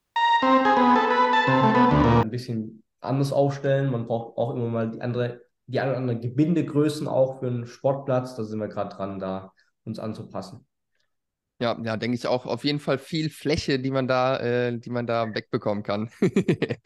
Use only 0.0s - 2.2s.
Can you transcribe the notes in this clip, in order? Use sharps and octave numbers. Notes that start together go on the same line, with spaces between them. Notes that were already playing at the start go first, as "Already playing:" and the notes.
A#5
C4
G#4
B3
A4
B4
A5
C3
A3
B3
D2
A#2